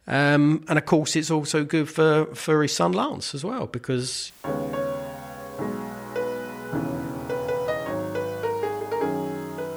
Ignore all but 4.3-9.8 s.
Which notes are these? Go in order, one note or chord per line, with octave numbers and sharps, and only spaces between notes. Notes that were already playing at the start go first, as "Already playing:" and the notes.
D#2 C#3 G#3 B3 C#5
C#5
B1 B2 G#3
B4
E1 D#2 C#3 E3 B3
B4
B4
D#5
G#1 G#2 F#3 C#5
B4
A#4
G#4
G#4
A#4
F#2 D#3 F#3 C#4 G#4
B4